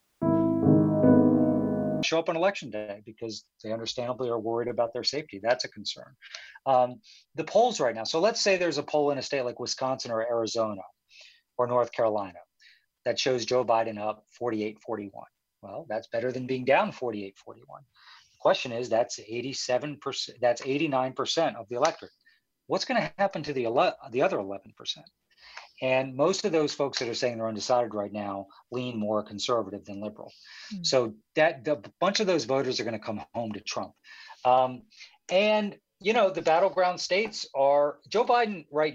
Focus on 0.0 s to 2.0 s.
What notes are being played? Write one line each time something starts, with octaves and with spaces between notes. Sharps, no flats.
G#1 E4
G#2 D#3
G#1 B3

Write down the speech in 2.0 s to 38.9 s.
show up on election day because they understandably are worried about their safety. That's a concern. Um, the polls right now. So let's say there's a poll in a state like Wisconsin or Arizona or North Carolina that shows Joe Biden up 48 41. Well, that's better than being down 48 41. The question is that's 87%, that's 89% of the electorate. What's going to happen to the, ele- the other 11%? And most of those folks that are saying they're undecided right now lean more conservative than liberal. Mm-hmm. So that the bunch of those voters are going to come home to Trump. Um, and you know the battleground states are Joe Biden right